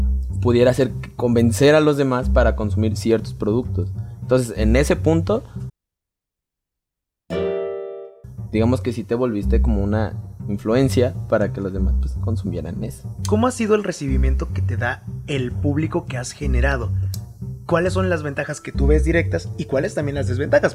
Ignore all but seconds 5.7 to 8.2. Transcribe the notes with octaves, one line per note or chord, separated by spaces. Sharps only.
G4 A#4 D5 E5